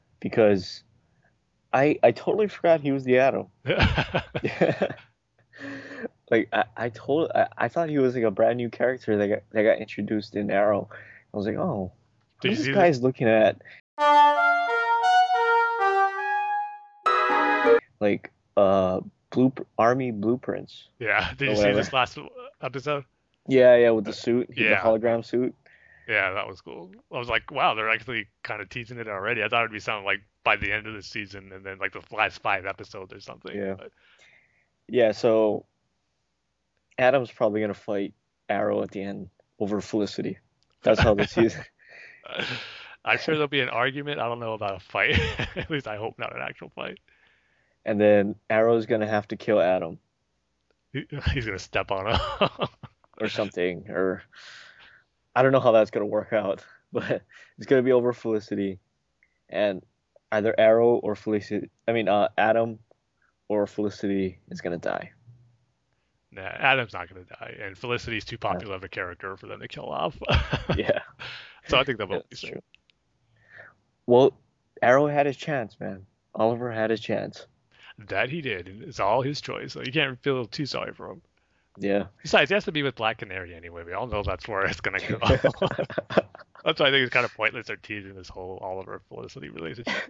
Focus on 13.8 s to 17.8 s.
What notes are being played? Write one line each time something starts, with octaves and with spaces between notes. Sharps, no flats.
D4
F5
A#4
F#5
A#4
G4
G#5
F#4 G#4 B4 D#5 E6
D4 C#5 G#5 A#5
C#4 A#4 D5